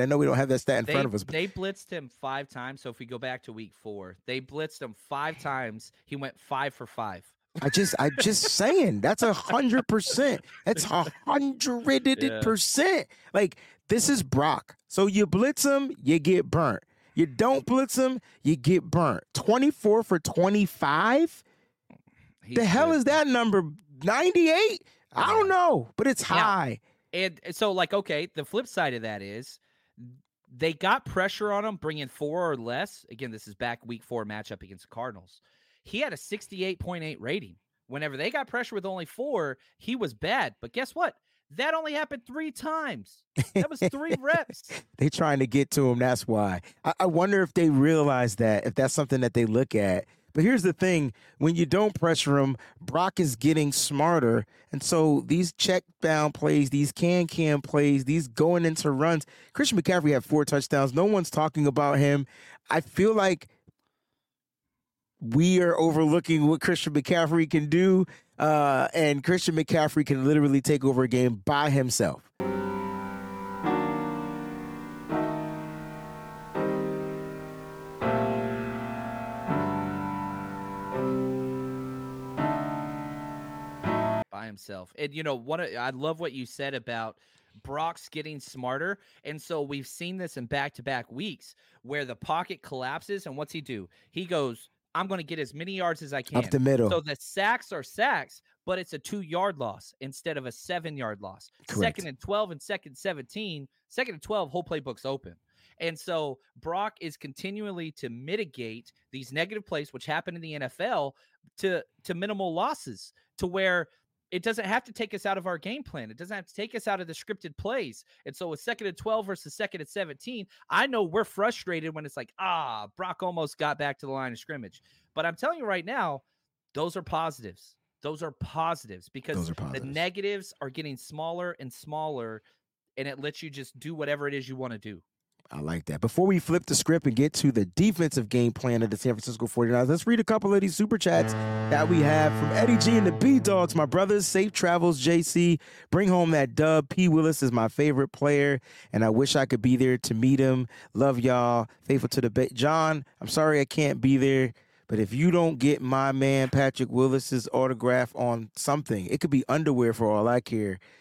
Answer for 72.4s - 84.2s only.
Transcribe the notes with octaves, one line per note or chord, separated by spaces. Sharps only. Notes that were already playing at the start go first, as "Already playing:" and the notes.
Already playing: G2 F#3 C4 G4
D#3 F#3 A#3 D4 F#4
D#3 A3 D#4 F#4
D#3 G3 C4 D#4
C2 A#2 A3 C4 G4
G2 D3 F#3 A3
C3 G3 C4
D3 A3 D#4
A2 F#3 A3 D#4